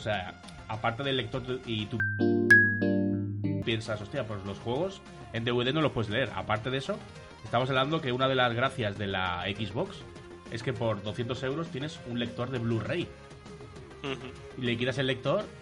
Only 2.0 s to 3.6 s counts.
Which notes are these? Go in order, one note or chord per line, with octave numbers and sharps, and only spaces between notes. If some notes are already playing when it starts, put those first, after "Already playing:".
Already playing: G#2 G6
G3 A#3 D4 F4
G#2 G#6
G3 A#3 D4 F4
G#2
D#3 G3 D4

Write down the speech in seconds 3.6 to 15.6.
piensas, hostia, pues los juegos en DVD no los puedes leer. Aparte de eso, estamos hablando que una de las gracias de la Xbox es que por 200 euros tienes un lector de Blu-ray. Y le quitas el lector,